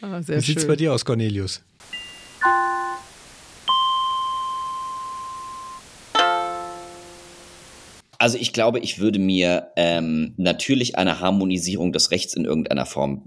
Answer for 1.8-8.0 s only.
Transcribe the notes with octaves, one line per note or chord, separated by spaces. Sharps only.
B6 F7
F4 G5 A#5 C6 F#6 A6
C6 G7
F3 A4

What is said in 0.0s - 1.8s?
Ah, sehr Wie sieht's schön. bei dir aus, Cornelius?